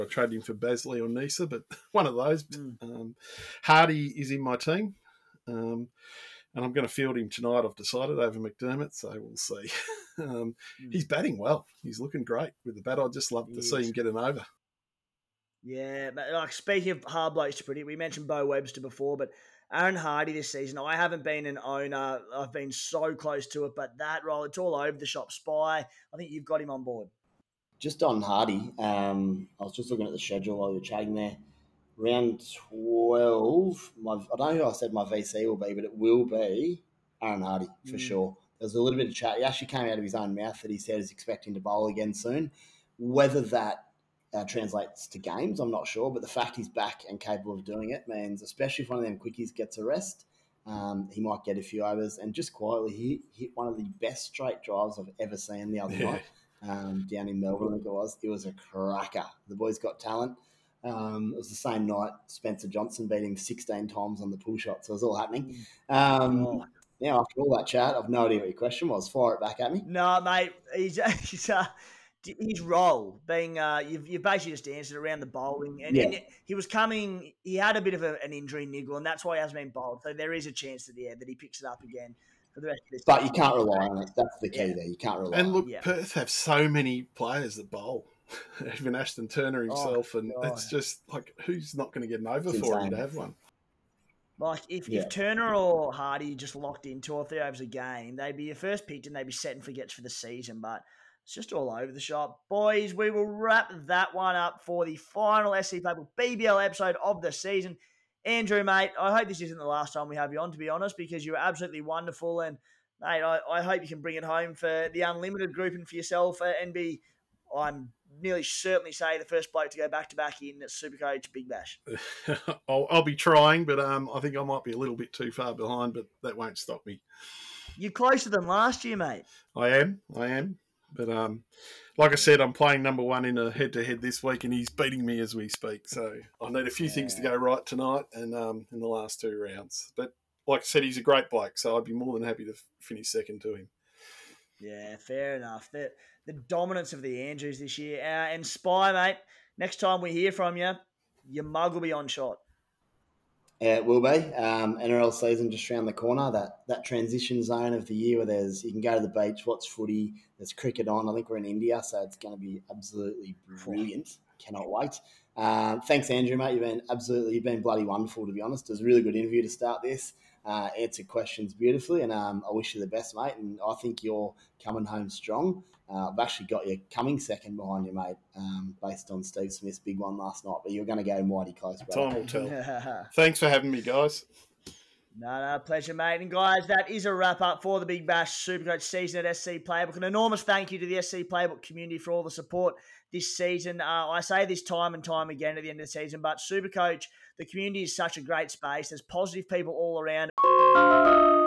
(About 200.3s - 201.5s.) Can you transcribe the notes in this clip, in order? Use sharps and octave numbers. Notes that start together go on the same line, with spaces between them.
C#6
F#4 C5 C6
C5 C6
D4 F5 F6
E5 E6
F4 D#5 D#6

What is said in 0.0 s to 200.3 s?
I traded him for Bazley or Neser, but one of those. Um, Hardy is in my team, um, and I'm going to field him tonight. I've decided over McDermott, so we'll see. um, He's batting well. He's looking great with the bat. I'd just love to He see him get an over. Yeah, but like speaking of hard blokes to predict, we mentioned Beau Webster before, but Aaron Hardy this season, I haven't been an owner. I've been so close to it, but that role, it's all over the shop. Spy, I think you've got him on board. Just on Hardy, um, I was just looking at the schedule while you were chatting there. Round 12, my, I don't know who I said my VC will be, but it will be Aaron Hardy for sure. There was a little bit of chat. He actually came out of his own mouth that he said he's expecting to bowl again soon. Whether that uh, translates to games, I'm not sure, but the fact he's back and capable of doing it means, especially if one of them quickies gets a rest, um, he might get a few overs. And just quietly, he hit one of the best straight drives I've ever seen the other Yeah. night um, down in Melbourne, I think it was. It was a cracker. The boy's got talent. Um, it was the same night Spencer Johnson beat him 16 times on the pull shot, so it was all happening. Um, Oh. Now, after all that chat, I've no idea what your question was. Fire it back at me. No, mate, he's he's uh, his role being uh, you've you've basically just answered around the bowling, and, Yeah. and he was coming. He had a bit of a, an injury niggle, and that's why he hasn't been bowled. So there is a chance that yeah that he picks it up again for the rest of this. But you can't rely on it. That's the key Yeah. there. You can't rely And on look, Yeah. Perth have so many players that bowl. Even Ashton Turner himself, and God. it's just like who's not going to get an over It's for him to have one? Like if, Yeah. if Turner or Hardy just locked in two or three overs a game, they'd be your first pick and they'd be set and forgets for the season. But it's just all over the shop. Boys, we will wrap that one up for the final SC Playbook BBL episode of the season. Andrew, mate, I hope this isn't the last time we have you on, to be honest, because you're absolutely wonderful. And, mate, I, I hope you can bring it home for the unlimited grouping for yourself and be, I'm nearly certainly say, the first bloke to go back to back in the Supercoach Big Bash. I'll, I'll be trying, but um, I think I might be a little bit too far behind, but that won't stop me. You're closer than last year, mate. I am, I am. But um, like I said, I'm playing number one in a head-to-head this week, and he's beating me as we speak. So I need a few things to go right tonight, and um, in the last two rounds. But like I said, he's a great bloke, so I'd be more than happy to finish second to him. Yeah, fair enough. The the dominance of the Andrews this year. Uh, and Spy, mate, next time we hear from you, your mug will be on shot. Yeah, it will be. Um, NRL season just around the corner. That that transition zone of the year where there's you can go to the beach, watch footy. There's cricket on. I think we're in India, so it's going to be absolutely brilliant. Cannot wait. Um, thanks, Andrew, mate. You've been absolutely, you've been bloody wonderful to be honest. It was a really good interview to start this. Uh, answered questions beautifully, and um, I wish you the best, mate. And I think you're coming home strong. Uh, I've actually got you coming second behind you, mate, um, based on Steve Smith's big one last night. But you're going to go mighty close, bro. Time will tell. Thanks for having me, guys. No, no, pleasure, mate. And guys, that is a wrap up for the Big Bash Supercoach season at SC Playbook. An enormous thank you to the SC Playbook community for all the support this season. Uh, I say this time and time again at the end of the season, but Supercoach, the community is such a great space. There's positive people all around